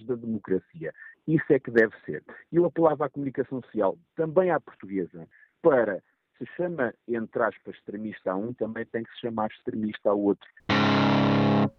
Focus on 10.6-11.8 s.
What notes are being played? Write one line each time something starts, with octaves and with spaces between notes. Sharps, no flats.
G#2 C#3